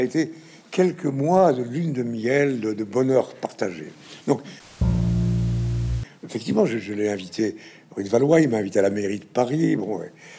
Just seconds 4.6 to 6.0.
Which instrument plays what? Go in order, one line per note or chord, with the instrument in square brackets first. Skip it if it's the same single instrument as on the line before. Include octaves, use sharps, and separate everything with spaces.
[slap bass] A#1 F3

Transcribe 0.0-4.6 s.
été quelques mois de lune de miel, de, bonheur partagé. Donc,